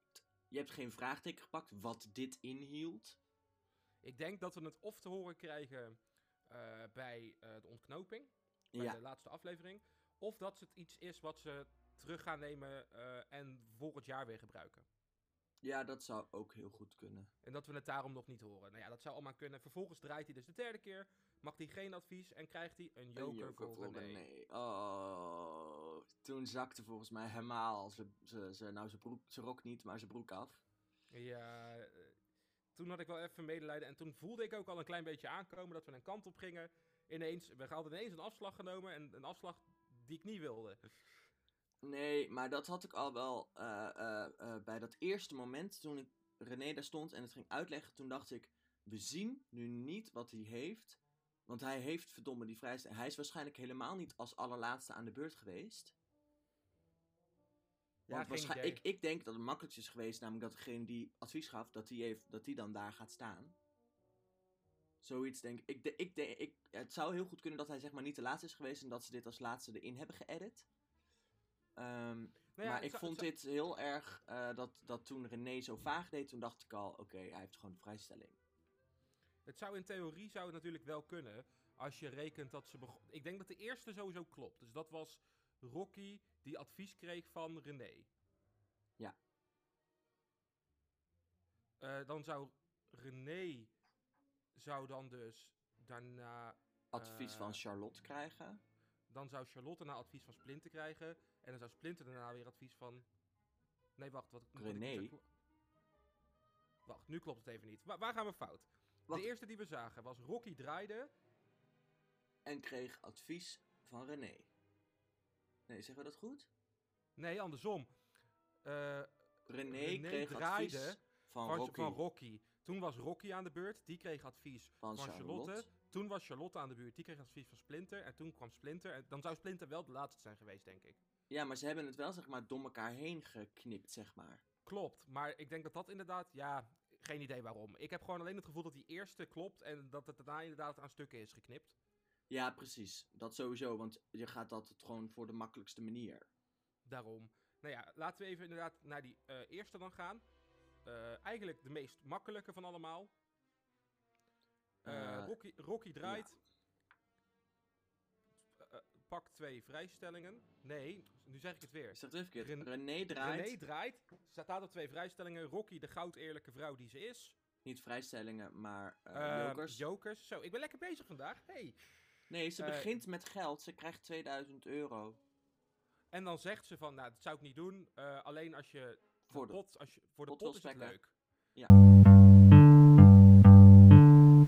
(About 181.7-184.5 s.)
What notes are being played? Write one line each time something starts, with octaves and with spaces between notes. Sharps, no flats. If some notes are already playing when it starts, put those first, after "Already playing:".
Already playing: G2
G2
D3
G2
G2
D3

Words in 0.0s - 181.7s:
Je hebt geen vraagteken gepakt. Wat dit inhield. Ik denk dat we het of te horen krijgen eh, bij eh, de ontknoping, bij Ja, de laatste aflevering. Of dat het iets is wat ze terug gaan nemen en volgend jaar weer gebruiken. ja, dat zou ook heel goed kunnen. En dat we het daarom nog niet horen. Nou ja, dat zou allemaal kunnen. Vervolgens draait hij dus de derde keer. Mag hij geen advies en krijgt hij een joker, Een joker voor René. René. Oh, toen zakte volgens mij helemaal ze, ze, ze, nou, zijn broek, zijn rok niet, maar zijn broek af. Ja, eh, toen had ik wel even medelijden. En toen voelde ik ook al een klein beetje aankomen dat we een kant op gingen. Ineens, we hadden ineens een afslag genomen. En een afslag die ik niet wilde. Nee, maar dat had ik al wel eh, eh, bij dat eerste moment toen ik René daar stond en het ging uitleggen. Toen dacht ik, we zien nu niet wat hij heeft. Want hij heeft verdomme die vrijstelling. Hij is waarschijnlijk helemaal niet als allerlaatste aan de beurt geweest. Ja, ik, ik denk dat het makkelijkst is geweest, namelijk dat degene die advies gaf, dat die, heeft, dat die dan daar gaat staan. Zoiets denk ik. Ik, de- ik, de- ik. Het zou heel goed kunnen dat hij zeg maar niet de laatste is geweest en dat ze dit als laatste erin hebben geëdit. Ehm, Nou ja, maar ik zou- vond zou- dit heel erg, eh, dat, dat toen René zo vaag deed, toen dacht ik al, oké, hij heeft gewoon de vrijstelling. Het zou in theorie zou het natuurlijk wel kunnen. Als je rekent dat ze begon. Ik denk dat de eerste sowieso klopt. Dus dat was Rocky die advies kreeg van René. Ja. Eh, dan zou René zou dan dus daarna. Advies Eh, van Charlotte krijgen. Dan zou Charlotte daarna advies van Splinter krijgen. En dan zou Splinter daarna weer advies van. Nee, wacht. Wat, wat ik René? zeg klo- Wacht, nu klopt het even niet. Wa- waar gaan we fout? Wacht. De eerste die we zagen was Rocky draaide. En kreeg advies van René. Nee, zeggen we dat goed? Nee, andersom. Eh, René, René kreeg draaide advies van, van, Rocky. van Rocky. Toen was Rocky aan de beurt. Die kreeg advies Van van, Charlotte. Charlotte. Toen was Charlotte aan de beurt. Die kreeg advies van Splinter. En toen kwam Splinter. En dan zou Splinter wel de laatste zijn geweest, denk ik. Ja, maar ze hebben het wel zeg maar door elkaar heen geknipt, zeg maar. Klopt. Maar ik denk dat dat inderdaad... Ja, geen idee waarom. Ik heb gewoon alleen het gevoel dat die eerste klopt. En dat het daarna inderdaad aan stukken is geknipt. Ja, precies. Dat sowieso, want je gaat dat het gewoon voor de makkelijkste manier. Daarom. Nou ja, laten we even inderdaad naar die eh, eerste dan gaan. Eh, eigenlijk de meest makkelijke van allemaal. Eh, Rocky, Rocky draait. Pak twee vrijstellingen. Nee, nu zeg ik het weer. Het even. Ren- René draait. René draait. Staat op twee vrijstellingen. Rocky, de goud eerlijke vrouw die ze is. Niet vrijstellingen, maar eh, Eh, jokers. Jokers. Zo, ik ben lekker bezig vandaag. Hey. nee, ze eh, begint met geld. Ze krijgt 2000 euro. En dan zegt ze van, nou, dat zou ik niet doen. alleen als je Voor de pot, als je, voor de pot is het leuk.